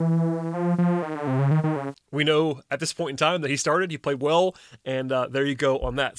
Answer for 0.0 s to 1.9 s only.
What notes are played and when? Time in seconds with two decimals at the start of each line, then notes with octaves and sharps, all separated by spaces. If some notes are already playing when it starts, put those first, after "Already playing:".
Already playing: E3
0.54 F3
0.78 F3
1.02 D#3
1.15 D3
1.27 C3
1.39 C#3
1.51 D#3
1.64 D#3
1.76 C#3